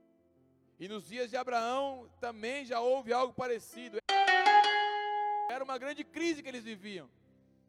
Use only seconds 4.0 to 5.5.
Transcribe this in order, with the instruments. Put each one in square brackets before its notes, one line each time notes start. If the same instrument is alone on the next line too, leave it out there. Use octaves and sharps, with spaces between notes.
[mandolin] G4
F#4
G#4
G#4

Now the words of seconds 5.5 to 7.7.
Era uma grande crise que eles viviam.